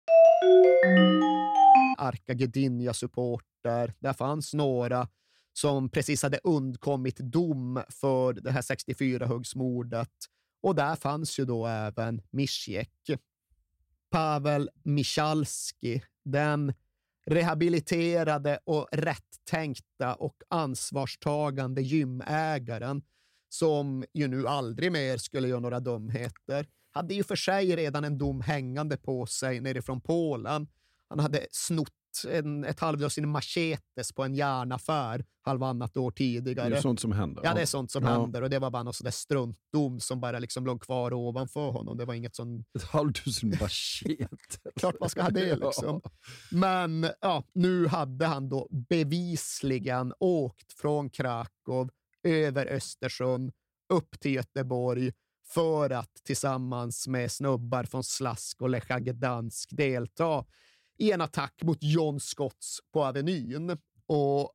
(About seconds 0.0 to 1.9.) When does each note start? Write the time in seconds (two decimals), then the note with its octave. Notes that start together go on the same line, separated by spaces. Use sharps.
0.08 E5
0.25 F5
0.42 F#4
0.64 C5
0.83 F#3
0.97 D#4
1.21 G#5
1.55 G5
1.75 C4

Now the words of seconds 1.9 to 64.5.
Arka Gdynia-supporter. Där fanns några som precis hade undkommit dom för det här 64-huggsmordet. Och där fanns ju då även Misjek. Pavel Michalski, den rehabiliterade och rättänkta och ansvarstagande gymägaren som ju nu aldrig mer skulle göra några dumheter. Hade ju för sig redan en dom hängande på sig nerifrån Polen. Han hade snott en, ett halvdussin machetes på en järnaffär halvannat år tidigare. Det är sånt som händer. Ja, det är sånt som Ja. händer och det var bara någon sån där struntdom som bara liksom låg kvar ovanför honom. Det var inget som... Ett halvdussin machete. Klart man ska ha det liksom. Men ja, nu hade han då bevisligen åkt från Krakow över Östersjön upp till Göteborg för att tillsammans med snubbar från Slask och Lecha Gdansk delta i en attack mot John Scotts på Avenyn. Och